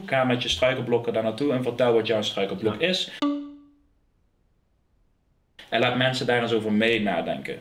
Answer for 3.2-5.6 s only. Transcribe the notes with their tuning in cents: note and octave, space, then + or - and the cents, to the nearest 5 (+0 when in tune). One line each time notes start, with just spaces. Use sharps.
D4 -35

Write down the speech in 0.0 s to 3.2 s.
Ga met je struikelblokken daar naartoe en vertel wat jouw struikelblok is.